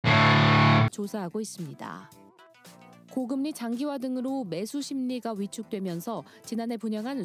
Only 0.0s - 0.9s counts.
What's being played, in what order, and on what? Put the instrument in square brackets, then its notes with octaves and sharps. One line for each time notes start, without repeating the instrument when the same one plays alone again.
[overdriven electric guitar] A2 D3